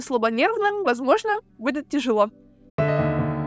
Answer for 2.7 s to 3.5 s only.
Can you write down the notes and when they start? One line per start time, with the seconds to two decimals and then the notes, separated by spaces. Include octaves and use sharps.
2.78 D3 E5
2.88 D#5
2.97 D#2 E5
3.19 D#2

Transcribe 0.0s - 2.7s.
слабонервным, возможно, будет тяжело.